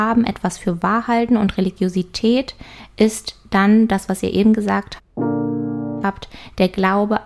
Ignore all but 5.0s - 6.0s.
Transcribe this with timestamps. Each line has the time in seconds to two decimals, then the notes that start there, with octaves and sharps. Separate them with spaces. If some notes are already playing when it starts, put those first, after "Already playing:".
5.17 A#2 D3 A#3